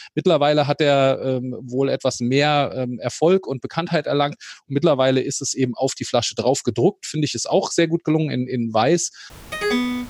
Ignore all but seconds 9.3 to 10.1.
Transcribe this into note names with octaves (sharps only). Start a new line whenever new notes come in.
D#5
G#4
B3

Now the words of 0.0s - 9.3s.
Mittlerweile hat er ähm, wohl etwas mehr ähm, Erfolg und Bekanntheit erlangt. Und mittlerweile ist es eben auf die Flasche drauf gedruckt. Finde ich es auch sehr gut gelungen. In, in Weiß